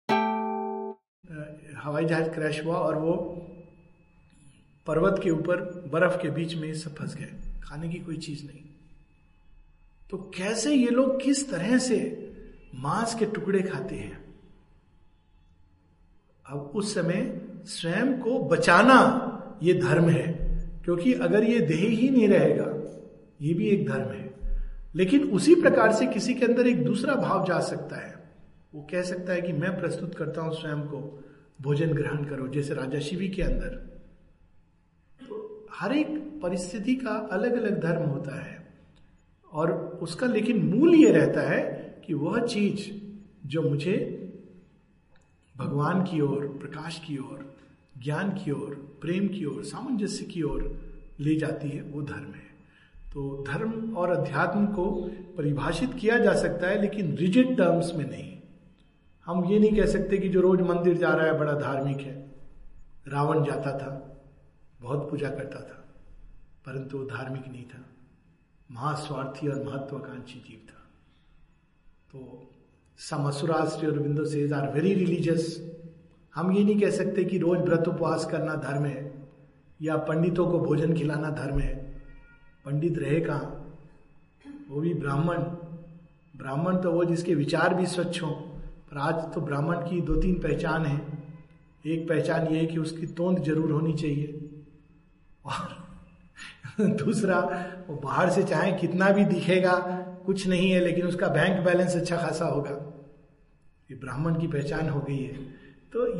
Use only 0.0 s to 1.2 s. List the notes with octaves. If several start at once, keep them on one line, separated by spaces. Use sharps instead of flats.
A3 G4 G5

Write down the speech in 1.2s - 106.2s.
हवाई जहाज़ क्रैश हुआ और वो पर्वत के ऊपर, बर्फ़ के बीच में सब फंस गए। खाने की कोई चीज़ नहीं। तो कैसे ये लोग किस तरह से मांस के टुकड़े खाते हैं। अब उस समय स्वयं को बचाना ये धर्म है, क्योंकि अगर ये देह ही नहीं रहेगा, ये भी एक धर्म है। लेकिन उसी प्रकार से किसी के अंदर एक दूसरा भाव जा सकता है। वो कह सकता है कि मैं प्रस्तुत करता हूँ स्वयं को, भोजन ग्रहण करो, जैसे राजा शिवी के अंदर। तो हर एक परिस्थिति का अलग अलग धर्म होता है। और उसका लेकिन मूल ये रहता है कि वह चीज़ जो मुझे भगवान की ओर, प्रकाश की ओर, ज्ञान की ओर, प्रेम की ओर, सामंजस्य की ओर ले जाती है, वो धर्म है। तो धर्म और अध्यात्म को परिभाषित किया जा सकता है, लेकिन रिजिड टर्म्स में नहीं। हम ये नहीं कह सकते कि जो रोज मंदिर जा रहा है, बड़ा धार्मिक है। रावण जाता था, बहुत पूजा करता था, परंतु वो धार्मिक नहीं था। महास्वार्थी और महत्वाकांक्षी जीव था। तो समसुराश्री और बिंदु से आर वेरी रिलीजियस हम ये नहीं कह सकते कि रोज व्रत उपवास करना धर्म है, या पंडितों को भोजन खिलाना धर्म है। पंडित रहे कहाँ? वो भी ब्राह्मण। ब्राह्मण तो वो जिसके विचार भी स्वच्छ हों, पर आज तो ब्राह्मण की दो तीन पहचान है। एक पहचान ये है कि उसकी तोंद ज़रूर होनी चाहिए। और दूसरा, वो बाहर से चाहे कितना भी दिखेगा, कुछ नहीं है, लेकिन उसका बैंक बैलेंस अच्छा खासा होगा। ये ब्राह्मण की पहचान हो गई है। तो